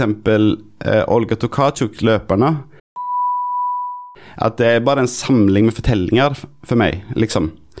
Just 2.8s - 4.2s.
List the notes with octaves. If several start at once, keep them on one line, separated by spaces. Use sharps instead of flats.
B5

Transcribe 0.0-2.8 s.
Eh, Olga Tokarczuk, 'Løperne'.